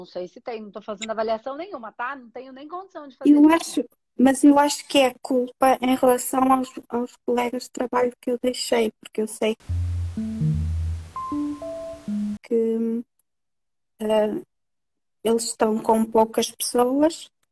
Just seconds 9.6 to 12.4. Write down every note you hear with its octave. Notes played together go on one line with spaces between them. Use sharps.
F2
A3
D#3
E2
C6
D4
E5
G#3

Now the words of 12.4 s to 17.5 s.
que uh, eles estão com poucas pessoas